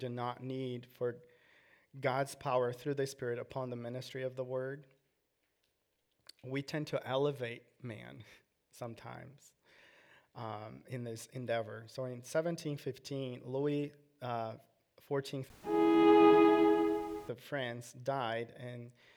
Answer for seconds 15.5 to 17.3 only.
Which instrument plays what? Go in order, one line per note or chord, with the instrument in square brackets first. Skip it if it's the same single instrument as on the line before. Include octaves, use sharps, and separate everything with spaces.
[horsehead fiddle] E4 G#4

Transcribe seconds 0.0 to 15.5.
do not need for God's power through the Spirit upon the ministry of the Word? We tend to elevate man sometimes um, in this endeavor. So in 1715, Louis uh, XIV